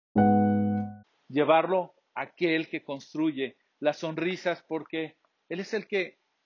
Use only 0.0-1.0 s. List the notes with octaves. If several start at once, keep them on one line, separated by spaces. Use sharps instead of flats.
G#2 G#3 B3 F#5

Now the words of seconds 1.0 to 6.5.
llevarlo aquel que construye las sonrisas porque él es el que